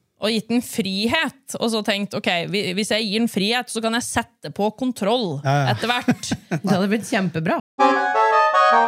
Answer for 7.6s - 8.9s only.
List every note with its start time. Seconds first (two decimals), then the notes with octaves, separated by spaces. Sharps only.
7.80 C4 C#4 G4 G#5 D6
7.96 F#5 G#5
8.14 A4 C#5 E5
8.32 D#5 A5
8.54 C#5 D#5 F#5 C#6
8.72 A#3 G5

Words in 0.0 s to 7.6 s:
og gitt den frihet, og så tenkt ok, hvis jeg gir den frihet, så kan jeg sette på kontroll Ja, ja. etter hvert. Det hadde blitt kjempebra.